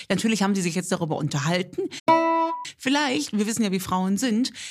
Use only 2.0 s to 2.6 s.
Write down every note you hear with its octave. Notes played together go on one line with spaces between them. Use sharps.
E4